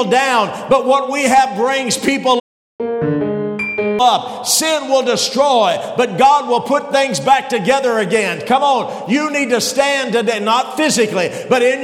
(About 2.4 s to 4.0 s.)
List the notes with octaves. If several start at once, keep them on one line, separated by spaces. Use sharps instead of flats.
A#3
D3
G#3
D7
G#3